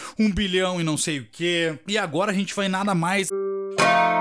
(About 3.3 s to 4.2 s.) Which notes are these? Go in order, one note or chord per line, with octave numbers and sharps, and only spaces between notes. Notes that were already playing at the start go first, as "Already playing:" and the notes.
Already playing: G3
F3 A3 D#4